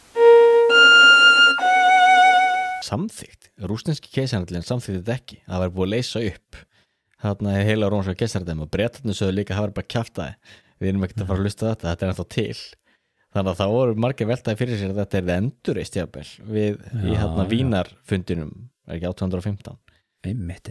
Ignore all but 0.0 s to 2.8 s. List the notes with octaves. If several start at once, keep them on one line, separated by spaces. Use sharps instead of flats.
A#4
F6
F#5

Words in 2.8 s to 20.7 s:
samþygt rústinski keisarallin samþykti þetta ekki. Það var búið að leysa upp er heila rónska keisarallin og breytarnir sögðu líka að það var bara kjaftaði við erum ekki að fara að lusta þetta, þetta er ennþá til. Þannig að það voru margir veltaði fyrir sér að þetta er endurist jafnvel við í Já, hérna já. vínarfundinum er ekki 815 einmitt,